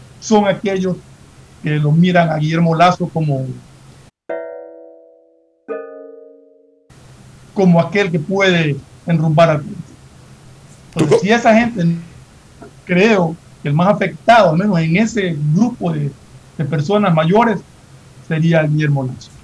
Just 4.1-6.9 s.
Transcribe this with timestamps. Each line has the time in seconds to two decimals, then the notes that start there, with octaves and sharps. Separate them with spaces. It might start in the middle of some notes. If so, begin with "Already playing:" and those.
4.29 E4 B4 C#5 D5 E5 F#5
5.68 C#4 A4 A#4 C5 D#5